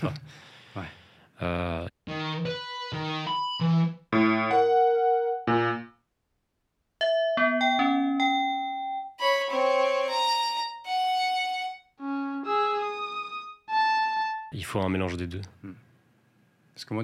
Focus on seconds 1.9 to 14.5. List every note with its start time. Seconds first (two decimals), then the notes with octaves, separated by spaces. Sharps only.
2.08 D#3
2.46 B4
2.93 D#3
3.27 B5
3.61 E3
4.12 A2
4.51 A#4 F#5
5.47 A#2
7.01 E5
7.37 B3
7.61 G5
7.79 C#4
8.20 G5
9.20 C#5 B5
9.50 C4 C#5
10.09 A#5
10.86 F#5
12.00 C#4
12.46 G#4 E6
12.80 D#6
13.70 A5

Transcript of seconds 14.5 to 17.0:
Il faut un mélange des deux. Parce que moi,